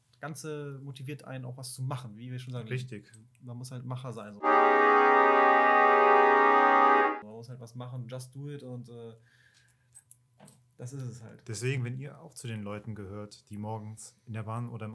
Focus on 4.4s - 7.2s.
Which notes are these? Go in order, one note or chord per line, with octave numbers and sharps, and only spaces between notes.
B3 C#4 D#4 G4 G#4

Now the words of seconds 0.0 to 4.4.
Ganze motiviert einen auch was zu machen, wie wir schon sagen. Richtig. Man muss halt Macher sein, so.